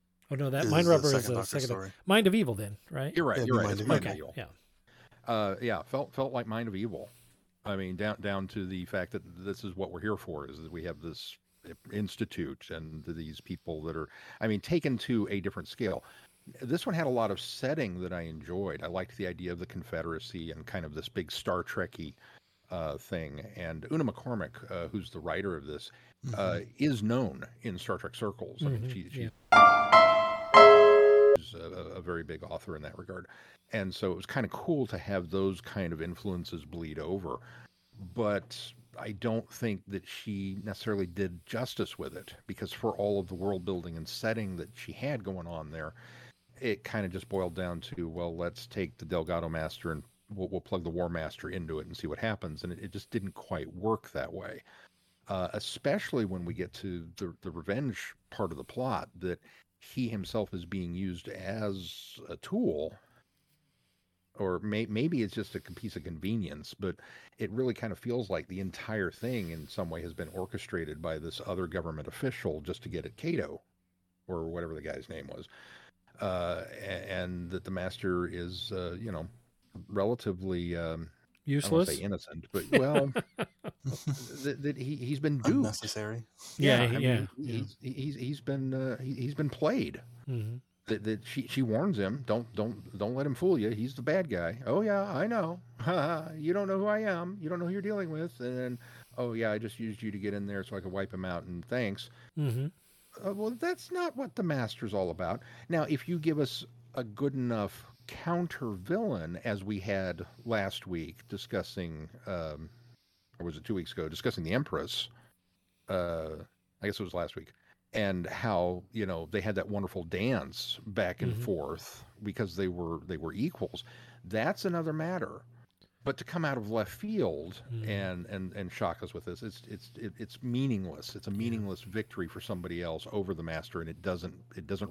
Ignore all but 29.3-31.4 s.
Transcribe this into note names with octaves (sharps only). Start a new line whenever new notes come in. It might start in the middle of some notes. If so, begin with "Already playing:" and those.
F5 D6
E5 C6
G#4 C#5 E5 C6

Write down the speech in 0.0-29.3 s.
Oh no, that Mind Robber is a second. story. Mind of Evil, then, right? You're right. Yeah, you're right. Mind It's of mind Evil. of evil. Yeah. Uh, yeah, felt felt like mind of evil. I mean, down down to the fact that this is what we're here for is that we have this institute and these people that are, I mean, taken to a different scale. This one had a lot of setting that I enjoyed. I liked the idea of the Confederacy and kind of this big Star Trekky uh, thing. And Una McCormack, uh, who's the writer of this, uh, is known in Star Trek circles. I mean, Mhm, she, yeah.